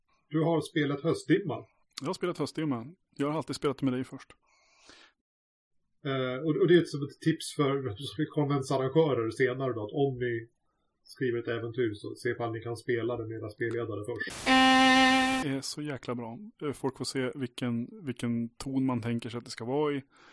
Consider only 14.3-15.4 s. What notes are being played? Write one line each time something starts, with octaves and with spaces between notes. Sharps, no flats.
C4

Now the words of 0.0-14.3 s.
Du har spelat Höstdimma. Jag har spelat Höstdimma. Jag har alltid spelat med dig först. Eh, och, och det är som ett tips för konventsarrangörer senare då, att om ni skriver ett äventyr så se ifall ni kan spela det med era spelledare först.